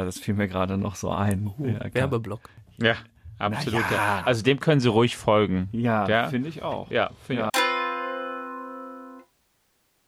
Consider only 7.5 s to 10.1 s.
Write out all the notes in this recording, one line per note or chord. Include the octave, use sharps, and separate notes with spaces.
C4 F4 B4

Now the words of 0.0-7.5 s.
Das fiel mir gerade noch so ein. Uh, ja, Werbeblock. Ja, absolut. Ja. Also dem können Sie ruhig folgen. Ja, finde ich auch. Ja, finde ja.